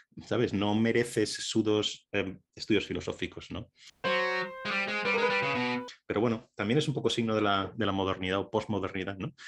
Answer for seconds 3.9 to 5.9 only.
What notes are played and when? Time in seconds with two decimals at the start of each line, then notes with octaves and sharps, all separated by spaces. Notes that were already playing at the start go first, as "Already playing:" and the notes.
4.04 F#3 C5
4.65 G#3
4.71 G3
4.88 G#3
5.05 G3 B4
5.13 A#4
5.18 G#3
5.22 B4
5.30 G3
5.43 C#3
5.55 B2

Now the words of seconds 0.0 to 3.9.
¿Sabes? No mereces sudos em, estudios filosóficos, ¿no?